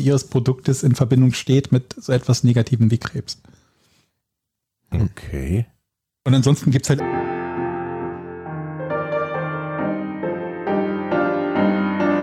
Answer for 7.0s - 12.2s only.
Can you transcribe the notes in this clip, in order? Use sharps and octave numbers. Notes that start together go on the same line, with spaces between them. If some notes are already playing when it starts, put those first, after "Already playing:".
Already playing: F2 C3 F3 G4 A4
F2
C3 F3
F2
D#3
C5
F2 A#4 D5
A#4 D5
D#3 A4 C5
G2 C4 D#4
F3 A4 C5
G2 D#4 G4
F3 D4 F4
G2 C4 D#4
F3 D4